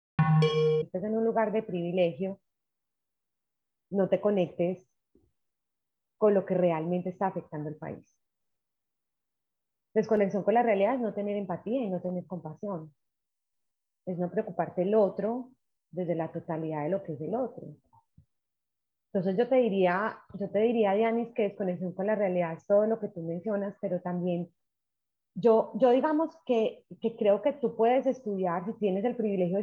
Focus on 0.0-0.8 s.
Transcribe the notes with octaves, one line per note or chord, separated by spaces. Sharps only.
D#3
A#4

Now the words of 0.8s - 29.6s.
estés en un lugar de privilegio, no te conectes con lo que realmente está afectando el país. Desconexión con la realidad es no tener empatía y no tener compasión. Es no preocuparte del otro desde la totalidad de lo que es el otro. Entonces yo te diría, yo te diría, Dianis, que desconexión con la realidad es todo lo que tú mencionas, pero también yo, yo digamos que, que creo que tú puedes estudiar, si tienes el privilegio de